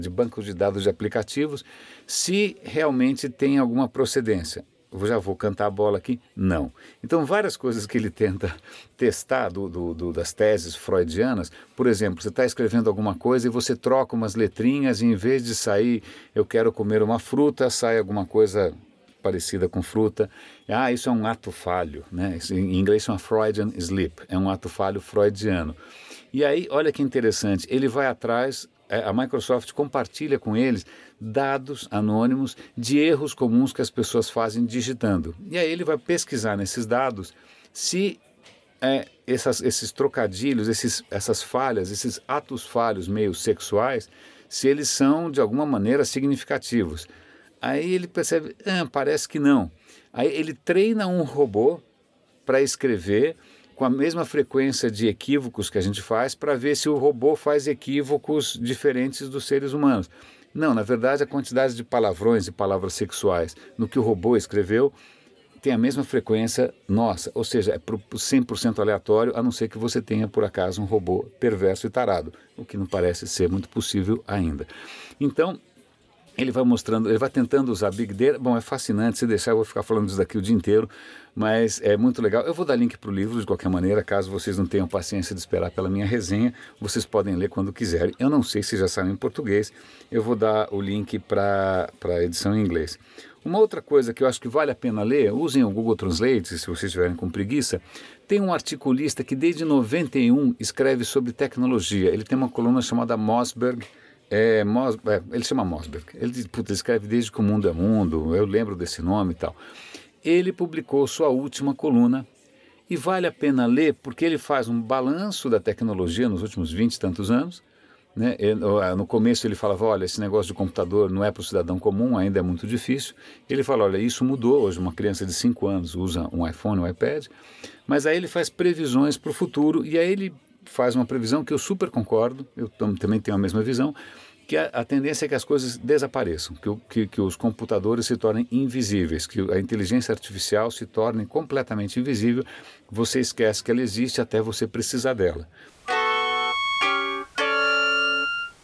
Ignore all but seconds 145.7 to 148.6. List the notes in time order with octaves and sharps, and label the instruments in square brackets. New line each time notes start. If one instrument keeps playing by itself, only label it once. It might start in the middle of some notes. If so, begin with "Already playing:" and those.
[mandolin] B3 F#4 A4 [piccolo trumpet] C#6
[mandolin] C#4 G4 F6
[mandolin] C#4 A4 D5 [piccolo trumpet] F6